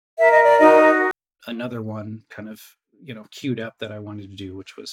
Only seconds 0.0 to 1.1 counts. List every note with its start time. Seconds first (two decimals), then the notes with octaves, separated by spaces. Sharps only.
0.18 A#4 E5
0.32 D#5
0.45 D5
0.58 D#4 F#4 D#5